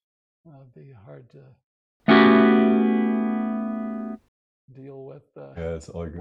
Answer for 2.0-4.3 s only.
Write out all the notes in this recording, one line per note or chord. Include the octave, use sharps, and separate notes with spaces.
A3 B3 C#4 E4 F#4 G4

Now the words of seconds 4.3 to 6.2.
deal with. Uh, yeah, it's all good.